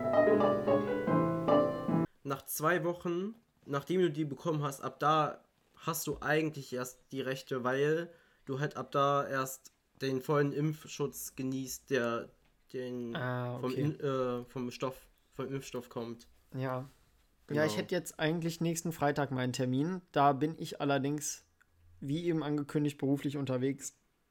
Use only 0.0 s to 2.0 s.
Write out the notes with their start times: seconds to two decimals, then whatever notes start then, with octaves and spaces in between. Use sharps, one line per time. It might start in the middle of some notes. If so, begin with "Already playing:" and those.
Already playing: B2 E5
0.13 D#5
0.27 G#3
0.40 D5
0.67 G#3 C#5
0.87 B4
1.07 E3 C5
1.48 C4 D5
1.88 E3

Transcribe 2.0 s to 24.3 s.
nach zwei Wochen, nachdem du die bekommen hast, ab da hast du eigentlich erst die Rechte, weil du halt ab da erst den vollen Impfschutz genießt, der den ah, okay. vom, äh, vom Stoff, vom Impfstoff kommt. Ja, Genau. Ja, ich genau. hätte jetzt eigentlich nächsten Freitag meinen Termin. Da bin ich allerdings, wie eben angekündigt, beruflich unterwegs.